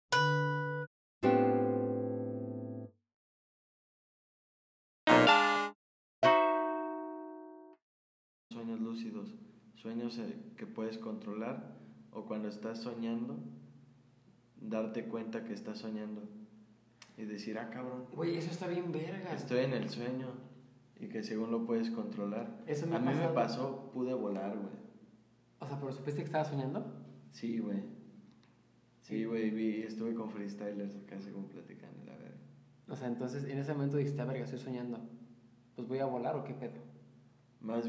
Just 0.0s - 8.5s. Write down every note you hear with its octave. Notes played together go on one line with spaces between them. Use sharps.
D3 B4
A2 B3 C4 D4 F4 G4
B1 A#2 D#4
G#3 D4 F5 A5
D#4 F#4 C5 E5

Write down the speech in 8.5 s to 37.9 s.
sueños lúcidos, sueños eh, que puedes controlar o cuando estás soñando, darte cuenta que estás soñando y decir, ah, cabrón, Güey, eso está bien vergas. Estoy en el sueño y que según lo puedes controlar. Eso me a mí me pasó, pude volar, güey. O sea, pero supiste que estaba soñando. Sí, güey. Sí, güey, vi, estuve con freestylers acá según platicando, la verdad. O sea, entonces en ese momento dijiste, "Ah, verga, estoy soñando. Pues voy a volar o qué pedo. Más